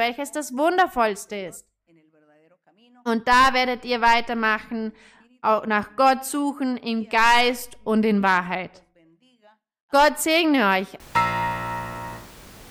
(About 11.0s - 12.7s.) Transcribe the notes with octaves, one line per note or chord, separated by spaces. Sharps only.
A#1 A#5 E6 C7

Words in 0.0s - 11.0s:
welches das Wundervollste ist. Und da werdet ihr weitermachen, auch nach Gott suchen im Geist und in Wahrheit. Gott segne euch